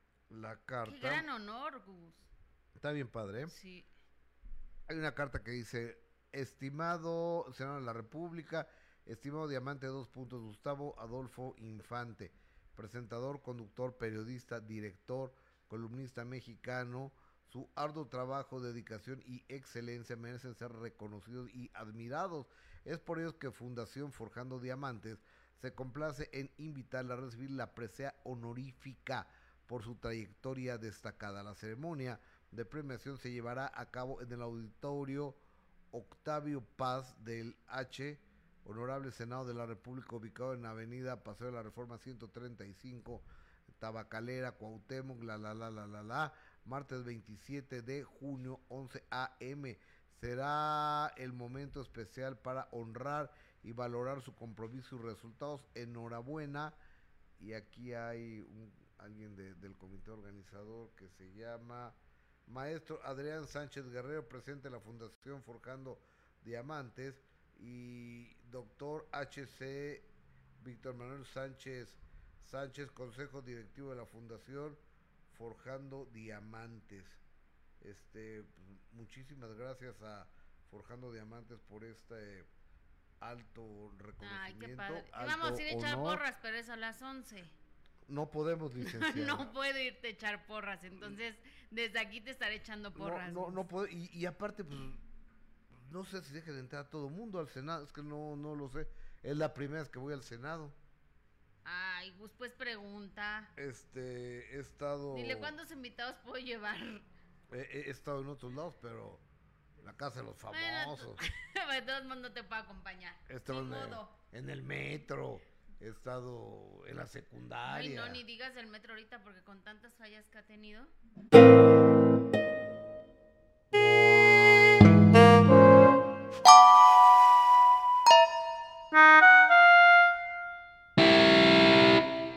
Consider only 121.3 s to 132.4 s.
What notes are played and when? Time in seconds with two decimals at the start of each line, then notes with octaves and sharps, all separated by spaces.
121.32 A2 E3 C4 A#4 D#5 F5
122.33 D#5
123.74 A#2 G#4
124.80 G#2 E3
125.14 A#3
125.48 A#2 C#4 C5
126.45 F#5 A5 B5 D6
128.07 E5 A#5
128.94 D#4
129.22 F#5
129.50 F5
130.98 E4 G4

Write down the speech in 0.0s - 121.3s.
la carta. Qué gran honor, Gus. Está bien padre. Sí. Hay una carta que dice, estimado Senado de la República, estimado Diamante dos puntos, Gustavo Adolfo Infante, presentador, conductor, periodista, director, columnista mexicano, su arduo trabajo, dedicación y excelencia merecen ser reconocidos y admirados. Es por ello que Fundación Forjando Diamantes se complace en invitarle a recibir la presea honorífica por su trayectoria destacada. La ceremonia de premiación se llevará a cabo en el auditorio Octavio Paz del H, Honorable Senado de la República, ubicado en Avenida Paseo de la Reforma 135, Tabacalera, Cuauhtémoc, la la la la la la, martes 27 de junio, 11 a.m. Será el momento especial para honrar y valorar su compromiso y resultados. Enhorabuena. Y aquí hay un, alguien del comité organizador que se llama maestro Adrián Sánchez Guerrero, presidente de la Fundación Forjando Diamantes, y doctor HC Víctor Manuel Sánchez Sánchez, consejo directivo de la Fundación Forjando Diamantes. Este, pues, muchísimas gracias a Forjando Diamantes por este alto reconocimiento. Ay, qué Vamos a ir a echar porras, pero es a las 11. No podemos, licenciar. no puedo irte a echar porras, entonces desde aquí te estaré echando porras. No, no, puedo, y, aparte, pues, no sé si deje de entrar todo el mundo al Senado, es que no, no lo sé. Es la primera vez que voy al Senado. Ay, Gus, pues pregunta. Este, he estado... Dile cuántos invitados puedo llevar. He, estado en otros lados, pero la casa de los famosos. De todos modos no te puedo acompañar. Este en el metro he estado en la secundaria. Ay, no, ni digas del metro ahorita porque con tantas fallas que ha tenido.